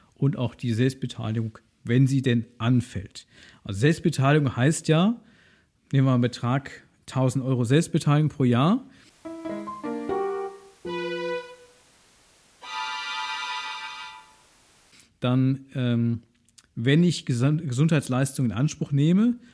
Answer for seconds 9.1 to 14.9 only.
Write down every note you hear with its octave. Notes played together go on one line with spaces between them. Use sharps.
E4
G#3 E4
C6
A#3 D4
F#4 G4 A#4 C#6
F3 B4
A5 B5 D6 D#6 F6 G6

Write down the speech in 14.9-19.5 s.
dann, ähm, wenn ich Gesundheitsleistungen in Anspruch nehme,